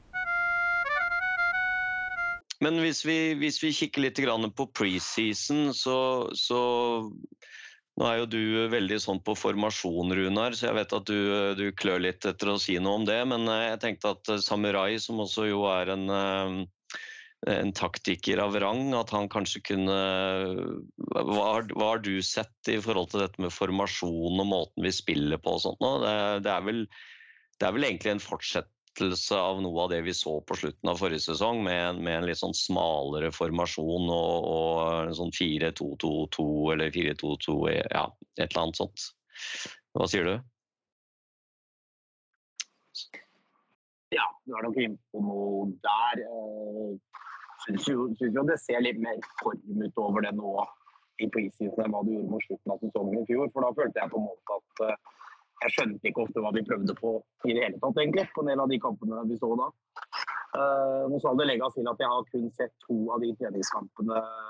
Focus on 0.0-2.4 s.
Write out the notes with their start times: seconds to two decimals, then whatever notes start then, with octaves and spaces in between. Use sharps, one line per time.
0.14 F#5
0.25 F5
0.85 C#5
0.89 D5
0.96 F#5
0.99 F5
1.10 F5
1.21 F#5
1.37 F5
1.53 F#5
2.10 F#5
2.16 F5